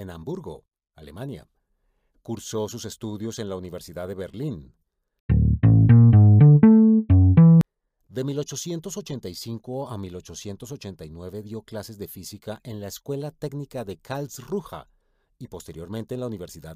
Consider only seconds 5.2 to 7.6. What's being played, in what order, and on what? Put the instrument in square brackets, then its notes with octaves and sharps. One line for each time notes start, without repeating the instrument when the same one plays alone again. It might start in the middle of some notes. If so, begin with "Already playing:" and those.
[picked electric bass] D1
A1
A#2
G#2
D3
A3
F#2
E3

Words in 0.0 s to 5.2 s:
en Hamburgo, Alemania. Cursó sus estudios en la Universidad de Berlín,